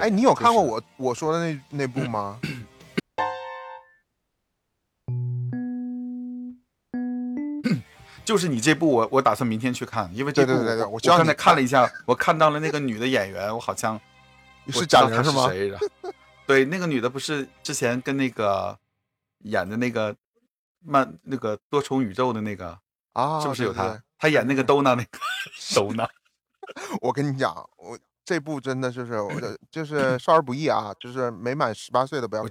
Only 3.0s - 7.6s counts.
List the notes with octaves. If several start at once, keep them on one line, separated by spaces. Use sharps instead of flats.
C5 F#5 A5 A#5 C6 A6
B2
B3
B3
D4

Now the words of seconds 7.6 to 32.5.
就是你这部我我打算明天去看，因为这部对对对对我我刚才看了一下，我看到了那个女的演员，我好像是贾玲是吗？谁的？对，那个女的不是之前跟那个演的那个漫那个多重宇宙的那个，啊，是不是有她？她演那个兜娜那个兜娜，我跟你讲，我这部真的就是我的就是少儿不宜啊，就是没满十八岁的不要看。